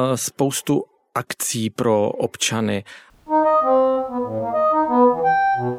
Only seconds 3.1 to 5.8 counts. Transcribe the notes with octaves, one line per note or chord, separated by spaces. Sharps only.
D#4
D#5
C4
B3
A2
A#3
D#5
D#4
B3
E3
G5
B2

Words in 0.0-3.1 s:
spoustu akcí pro občany